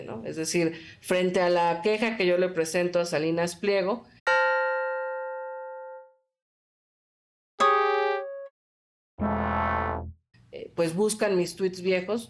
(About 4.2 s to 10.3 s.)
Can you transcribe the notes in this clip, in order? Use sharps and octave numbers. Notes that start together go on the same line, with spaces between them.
C5 A5 F6 A#6
G4 G#4 C#5 D#6
E1 A1 F2 G#3 A3